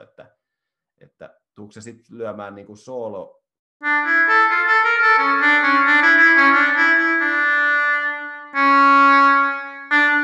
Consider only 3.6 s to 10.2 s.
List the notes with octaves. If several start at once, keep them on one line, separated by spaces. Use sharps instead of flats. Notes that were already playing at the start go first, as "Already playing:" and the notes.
D4
E4
A4
F4
A4
A#4
A4
C#4
D4
C#4
D4
E4
E4
C#4
D4
E4
E4
D4
C#4
D4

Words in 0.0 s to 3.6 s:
että, että tuuko se sitten lyömään niin kuin solo